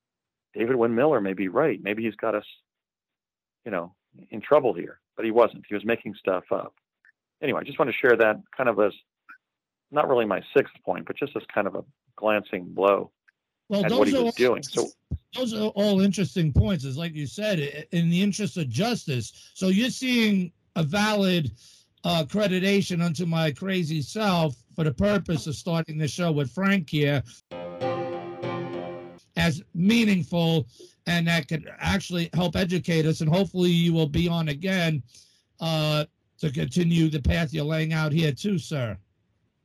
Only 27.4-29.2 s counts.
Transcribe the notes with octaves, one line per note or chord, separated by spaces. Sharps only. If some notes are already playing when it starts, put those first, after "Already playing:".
F2
C3 F3 C4 G4
F2
C3 F3 C4 G4
F2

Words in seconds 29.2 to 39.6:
as meaningful and that could actually help educate us. And hopefully, you will be on again uh, to continue the path you're laying out here, too, sir.